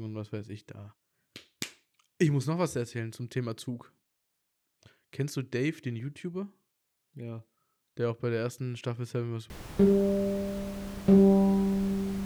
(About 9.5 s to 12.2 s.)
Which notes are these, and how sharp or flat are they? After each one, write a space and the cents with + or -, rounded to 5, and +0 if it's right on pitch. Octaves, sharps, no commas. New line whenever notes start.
G3 +20
G3 -5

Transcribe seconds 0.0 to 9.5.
und was weiß ich da. Ich muss noch was erzählen zum Thema Zug. Kennst du Dave, den YouTuber? Ja. Der auch bei der ersten Staffel Seven vs.